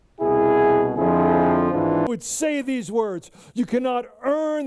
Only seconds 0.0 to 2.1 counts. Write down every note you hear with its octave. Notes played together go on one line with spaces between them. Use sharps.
C2 B2 E4 G#4
F2 D3 F3 E4 G#4
G#1 G#2 E3 D4 F4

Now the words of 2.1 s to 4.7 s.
would say these words You cannot earn